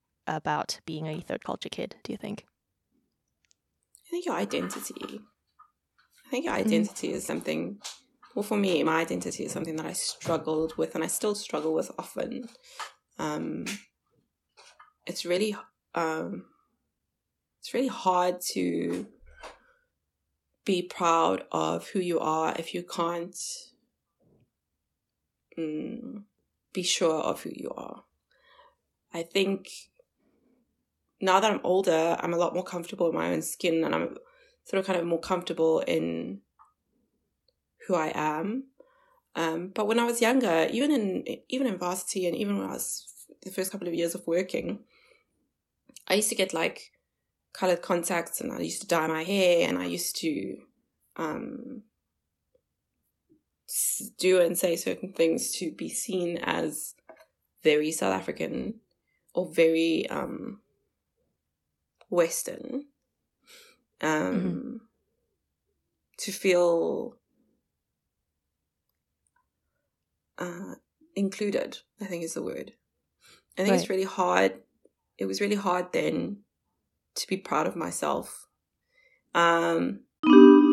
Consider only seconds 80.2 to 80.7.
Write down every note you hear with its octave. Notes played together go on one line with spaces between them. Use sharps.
B3 D4 D#4 G4